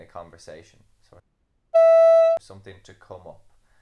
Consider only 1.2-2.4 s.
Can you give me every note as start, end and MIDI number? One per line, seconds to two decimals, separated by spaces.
1.75 2.34 76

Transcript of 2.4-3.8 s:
something to come up